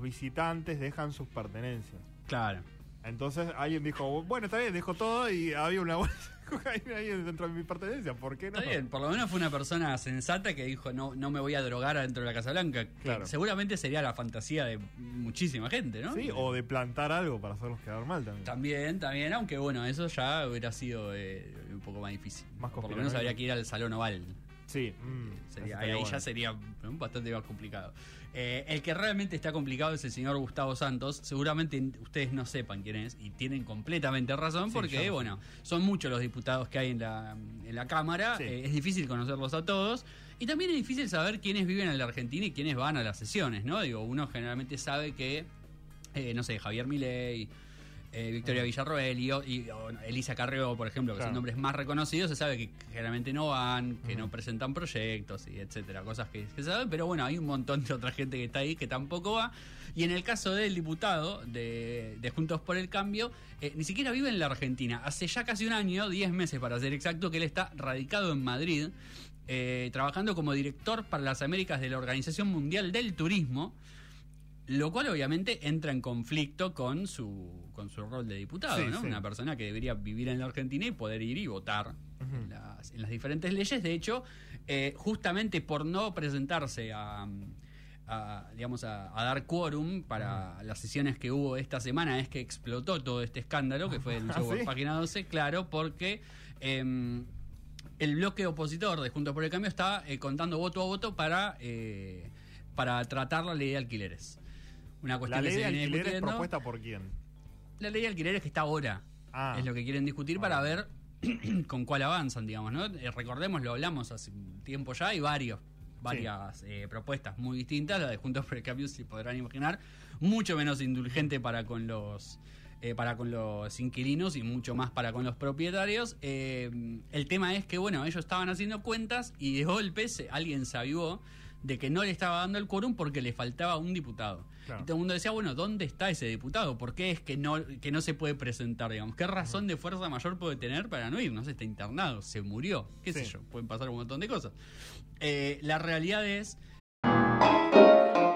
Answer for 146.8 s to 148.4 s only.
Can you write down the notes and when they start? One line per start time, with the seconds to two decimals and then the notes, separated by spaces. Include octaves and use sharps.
147.04 E1 A#2 E3
147.41 E4 G#4 A5 B5 C6
147.72 A3 C#4 F4 G4 A#4 D#5
148.15 F3